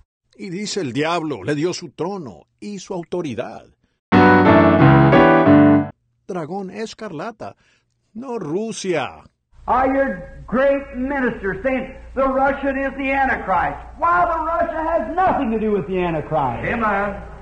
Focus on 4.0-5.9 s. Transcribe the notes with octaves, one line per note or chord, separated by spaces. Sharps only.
G2 F#3 B3 F#4
F#2 E3 A3 D4 A4
C#2 C#3 E3
E3 B3 D4 G4 C#5
G2 D3 A3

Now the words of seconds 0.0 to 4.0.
Y dice el diablo, le dio su trono y su autoridad.